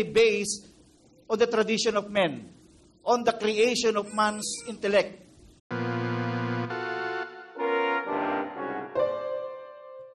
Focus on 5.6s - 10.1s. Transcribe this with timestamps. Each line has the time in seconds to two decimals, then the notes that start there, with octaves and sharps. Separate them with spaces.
5.71 A#2 F3 B3
6.70 F4 F#4 A4
7.57 B3 C#4 F4 A#4
8.06 G#1 C#2 G2 C3 A#3 D4
8.55 C2 G#2 C#3 C#4 F#4
8.95 C5 D5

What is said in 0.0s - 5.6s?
based on the tradition of men, on the creation of man's intellect.